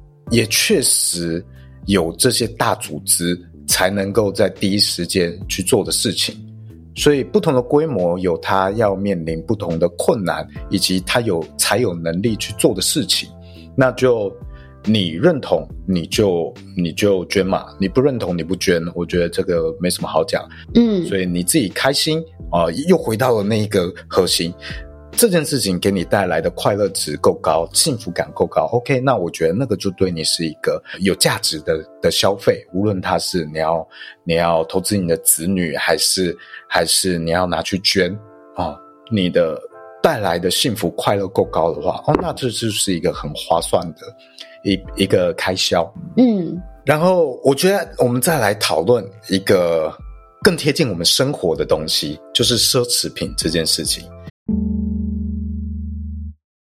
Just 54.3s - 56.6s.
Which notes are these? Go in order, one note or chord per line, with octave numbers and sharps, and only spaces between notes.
D#2 G3 A3